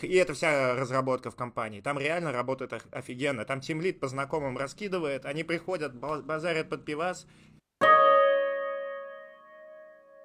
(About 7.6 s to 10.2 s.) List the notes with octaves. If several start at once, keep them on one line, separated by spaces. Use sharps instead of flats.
C#5 D#5